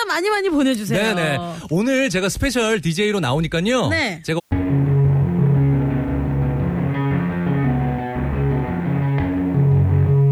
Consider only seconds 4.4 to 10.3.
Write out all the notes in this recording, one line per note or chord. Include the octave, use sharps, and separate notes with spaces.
F2 C#4
C#3
C#3
F2
F2
C#3
C#2 C#4
B2
B2
C#2
C#2
B2
F2
C#3
C#3
F2
F2
C#3
C#2 B3
B2
B2
C#2
C#2
B2
F2
C#3
C#3
F2 C#4
F2
C#3
F#2
C#3
C#3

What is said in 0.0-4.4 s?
많이 많이 보내주세요. 네네. 오늘 제가 special DJ로 나오니까요. 네. 제가